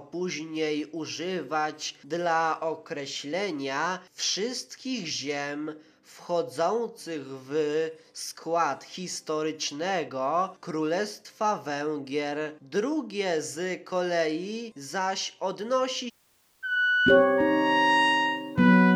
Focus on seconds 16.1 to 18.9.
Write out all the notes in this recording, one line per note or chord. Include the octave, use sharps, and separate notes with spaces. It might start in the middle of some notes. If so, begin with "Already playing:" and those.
F#6
C4 G4 C#5
D#4 A#5
F#3 B3 B4